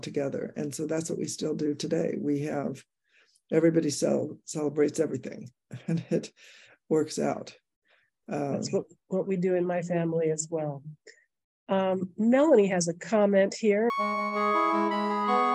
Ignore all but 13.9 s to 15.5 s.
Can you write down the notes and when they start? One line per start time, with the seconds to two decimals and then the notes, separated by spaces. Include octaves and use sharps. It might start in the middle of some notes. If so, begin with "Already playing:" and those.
Already playing: C#6
13.99 G#3
14.17 G#3
14.35 G#4
14.54 E4
14.72 G#3
14.91 G#3 B5
15.09 G#4
15.28 B3 C#6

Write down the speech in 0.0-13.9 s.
together. And so that's what we still do today. We have everybody cel- celebrates everything and it works out. Um, that's what, what we do in my family as well. Um, Melanie has a comment here,